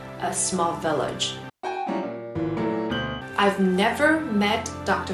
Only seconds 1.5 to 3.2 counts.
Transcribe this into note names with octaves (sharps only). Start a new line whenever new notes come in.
F#4 G5 G#5
F#3 G3 C#4 D4 E4 F4
A#2
G#1 E3 F4
A#2 E3 F#3 A3 A#3
D2 B2 C5 G6 F#7